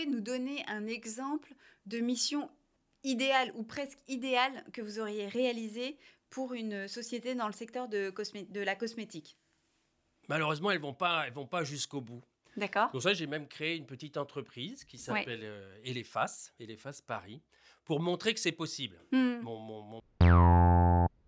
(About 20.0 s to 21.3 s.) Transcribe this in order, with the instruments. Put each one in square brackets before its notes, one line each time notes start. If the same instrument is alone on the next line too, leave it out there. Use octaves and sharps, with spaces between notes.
[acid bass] F2